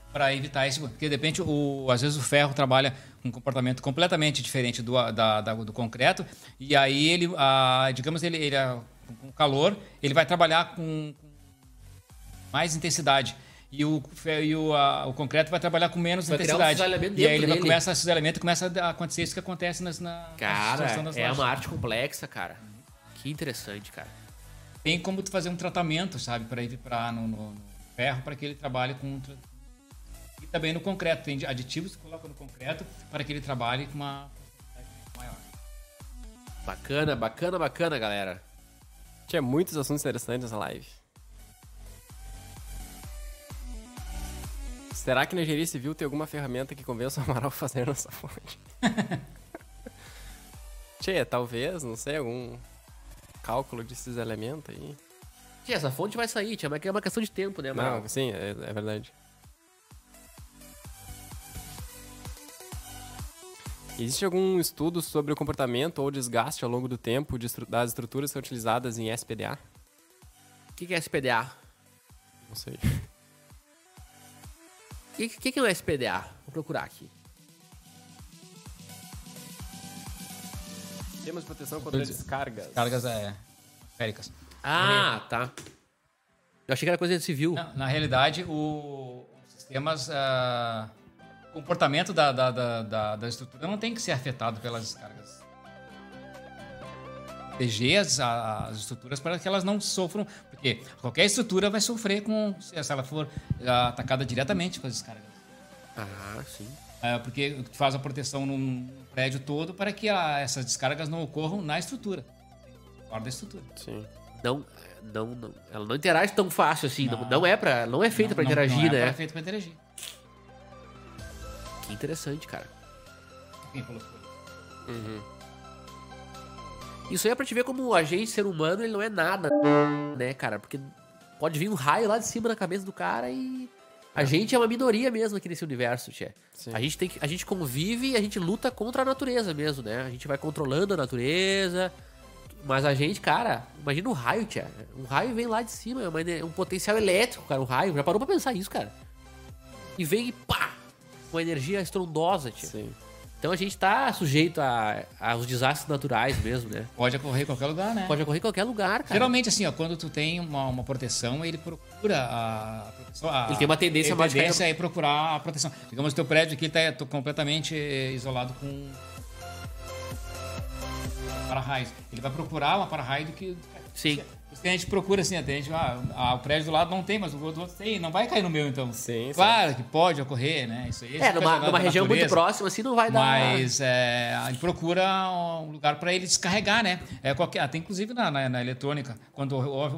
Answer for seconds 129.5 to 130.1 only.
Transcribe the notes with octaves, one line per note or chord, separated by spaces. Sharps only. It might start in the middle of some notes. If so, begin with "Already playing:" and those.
Already playing: D4 D5
D3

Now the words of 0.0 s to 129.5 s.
para evitar isso. Porque, de repente, o, às vezes o ferro trabalha com um comportamento completamente diferente do, da- da- do concreto. E aí, ele, a, digamos, ele, ele a- com calor, ele vai trabalhar com, com mais intensidade. E o, e o, a- o concreto vai trabalhar com menos Vai um intensidade. cisalhamento e aí ele dele. começa esses elementos começa a acontecer isso que acontece nas, na Cara, é lajes. uma arte complexa, cara. Que interessante, cara. tem como tu fazer um tratamento, sabe, para ir para no, no- no ferro para que ele trabalhe com e também no concreto tem aditivos que coloca no concreto para que ele trabalhe com uma maior. Bacana, bacana, bacana, galera. Tinha muitos assuntos interessantes nessa live. Será que na engenharia civil tem alguma ferramenta que convença o Amaral a fazer nossa fonte? Tchê, talvez, não sei, algum cálculo desses elementos aí. Tia, essa fonte vai sair, tia, mas é uma questão de tempo, né, Amaral? Não, sim, é, é verdade. Existe algum estudo sobre o comportamento ou desgaste ao longo do tempo de estru- das estruturas que são utilizadas em SPDA? O que, que é SPDA? Não sei. O que, que, que é um SPDA? Vou procurar aqui. Sistemas de proteção contra descargas. Cargas é, féricas. Ah, tá. Eu achei que era coisa de civil. Na, na realidade, o, os sistemas, o comportamento da, da, da, da, estrutura não tem que ser afetado pelas descargas. Proteger as, as estruturas para que elas não sofram, porque qualquer estrutura vai sofrer com se ela for ah, atacada diretamente com as descargas. Ah, sim. É, porque faz a proteção num prédio todo para que a- essas descargas não ocorram na estrutura, fora da estrutura. Sim. Não, não, não. Ela não interage tão fácil assim. Não, Não. não é para, não é feita Não- não- interagir, não é né? pra- feito para interagir. Que interessante, cara. Quem falou que foi? Isso aí é pra te ver como a gente, ser humano, ele não é nada,